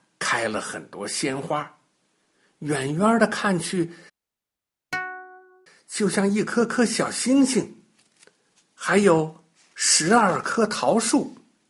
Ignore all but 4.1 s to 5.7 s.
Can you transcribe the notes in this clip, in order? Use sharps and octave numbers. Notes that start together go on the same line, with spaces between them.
F#4